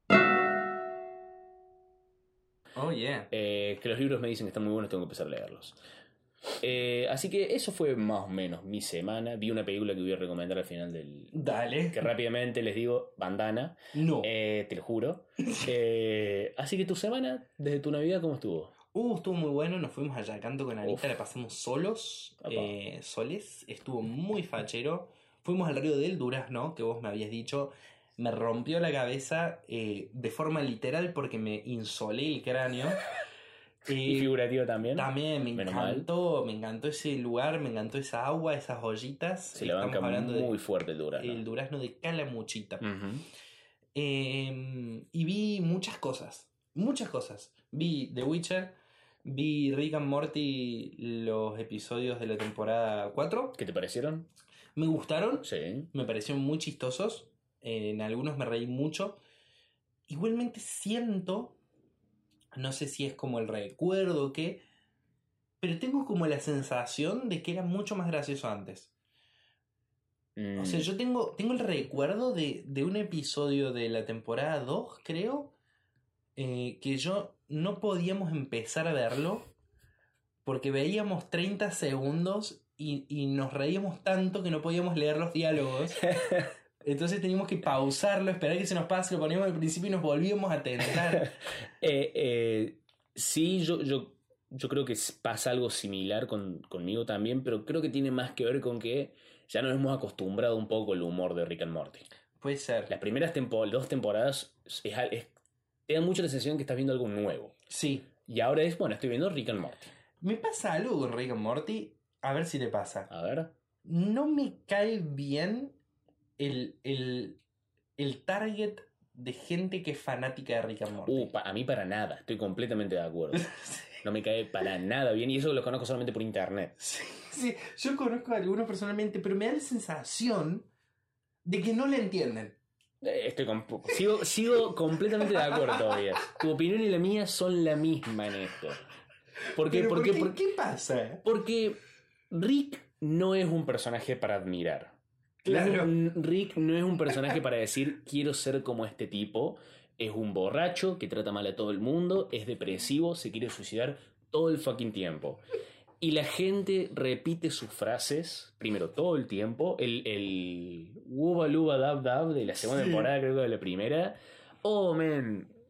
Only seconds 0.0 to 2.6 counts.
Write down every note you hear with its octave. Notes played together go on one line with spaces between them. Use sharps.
F#4 E5 F5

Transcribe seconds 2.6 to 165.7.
Oh, yeah. Eh, que los libros me dicen que están muy buenos, tengo que empezar a leerlos. Eh, así que eso fue más o menos mi semana. Vi una película que voy a recomendar al final del. Dale. Que rápidamente les digo, bandana. No. Eh, te lo juro. Eh, así que tu semana, desde tu Navidad, ¿cómo estuvo? Uh, estuvo muy bueno, nos fuimos allá canto con Anita, Uf. la pasamos solos, soles, estuvo muy fachero. Fuimos al río del Durazno, que vos me habías dicho, me rompió la cabeza eh, de forma literal porque me insolé el cráneo. Y figurativo también. también me Menos mal. encantó, me encantó ese lugar, me encantó esa agua, esas ollitas. Se la banca hablando muy de fuerte el Durazno. el durazno de Calamuchita. Eh, y vi muchas cosas. Muchas cosas. Vi The Witcher. Vi Rick and Morty los episodios de la temporada 4. ¿Qué te parecieron? Me gustaron. Sí. Me parecieron muy chistosos. En algunos me reí mucho. Igualmente siento. No sé si es como el recuerdo o qué. Pero tengo como la sensación de que era mucho más gracioso antes. Mm, O sea, yo tengo, tengo el recuerdo de, de un episodio de la temporada 2, creo, eh, que yo no podíamos empezar a verlo porque veíamos 30 segundos y, y nos reíamos tanto que no podíamos leer los diálogos. Entonces teníamos que pausarlo, esperar que se nos pase, lo poníamos al principio y nos volvíamos a tentar. eh, eh, sí, yo, yo, yo creo que pasa algo similar con, conmigo también, pero creo que tiene más que ver con que ya nos hemos acostumbrado un poco al humor de Rick and Morty. Puede ser. Las primeras tempo- dos temporadas es- es- te da mucho la sensación que estás viendo algo nuevo. Sí. Y ahora es, bueno, estoy viendo Rick and Morty. Me pasa algo con Rick and Morty. A ver si te pasa. A ver. no me cae bien el, el, el target de gente que es fanática de Rick and Morty. Uh, pa- a mí para nada, estoy completamente de acuerdo. No me cae para nada bien y eso lo conozco solamente por internet. Sí, sí, yo conozco a algunos personalmente, pero me da la sensación de que no le entienden. Eh, Estoy sigo, sigo completamente de acuerdo todavía. Tu opinión y la mía son la misma en esto. ¿Por qué? Pero ¿Por ¿por qué? qué? Por- ¿Qué pasa? Porque Rick no es un personaje para admirar. Claro. Rick no es un personaje para decir quiero ser como este tipo. Es un borracho que trata mal a todo el mundo, es depresivo, se quiere suicidar todo el fucking tiempo. Y la gente repite sus frases, primero todo el tiempo, el, el Luba Dab Dab de la segunda Sí. temporada, creo que de la primera. Oh, man.